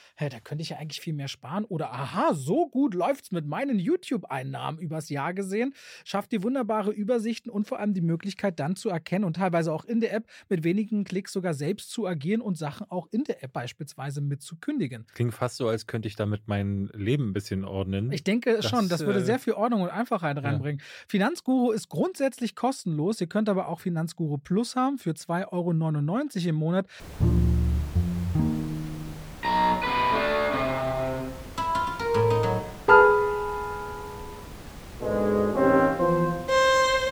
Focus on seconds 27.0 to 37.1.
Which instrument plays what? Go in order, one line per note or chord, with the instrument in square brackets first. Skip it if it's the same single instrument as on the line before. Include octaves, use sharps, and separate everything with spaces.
[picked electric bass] D2 A#2 D3 F3
F2
D#3 A#3
[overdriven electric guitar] B1 A#5
C3 B4
A3 D4
C3
[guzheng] E4
F4
F4
A#4
A2
D#4
F#3
[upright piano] G#4 B4 A5 B5 D#6 F6
[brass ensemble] G#2 B2 D3 G#3
A1 D#2 C3 C4 C#4
E3 F3 B3 C5
[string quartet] C5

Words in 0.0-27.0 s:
hey, da könnte ich ja eigentlich viel mehr sparen. Oder aha, so gut läuft es mit meinen YouTube-Einnahmen übers Jahr gesehen. Schafft dir wunderbare Übersichten und vor allem die Möglichkeit dann zu erkennen und teilweise auch in der App mit wenigen Klicks sogar selbst zu agieren und Sachen auch in der App beispielsweise mit zu kündigen. Klingt fast so, als könnte ich damit mein Leben ein bisschen ordnen. Ich denke das, schon, das würde äh, sehr viel Ordnung und Einfachheit reinbringen. Ja. Finanzguru ist grundsätzlich kostenlos. Ihr könnt aber auch Finanzguru Plus haben für 2,99 Euro im Monat.